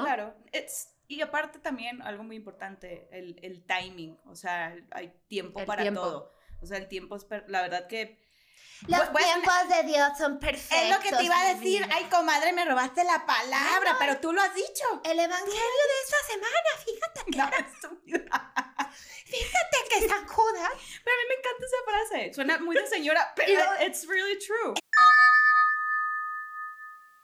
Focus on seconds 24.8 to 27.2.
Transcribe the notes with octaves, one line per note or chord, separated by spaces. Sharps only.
D#6 A6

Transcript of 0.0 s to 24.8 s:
Claro. Y aparte también algo muy importante, el, el timing. O sea, hay tiempo El para tiempo. todo. O sea, el tiempo es, per- la verdad que... Los tiempos de Dios son perfectos. Es lo que te iba a decir. Ay, comadre, me robaste la palabra, no. pero tú lo has dicho. El evangelio de esta semana, fíjate, No, estúpida. fíjate que San Judas Pero a mí me encanta esa frase. Suena muy de señora, pero Y lo- it's really true.